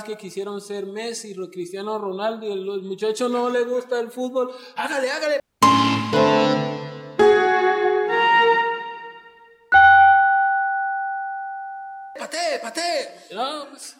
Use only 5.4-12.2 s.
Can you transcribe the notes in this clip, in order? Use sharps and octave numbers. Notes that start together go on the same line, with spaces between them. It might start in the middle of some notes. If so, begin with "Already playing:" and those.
A2 C#4 D4 C6
D3 A3 C4 B4
F#4 G#4
A#4 A#5
G5 F#6